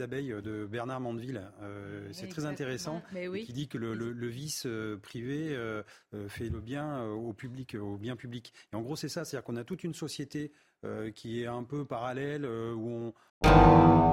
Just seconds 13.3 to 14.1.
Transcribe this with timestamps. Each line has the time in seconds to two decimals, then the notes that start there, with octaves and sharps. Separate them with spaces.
13.44 G1 E2 D#3 F3 B3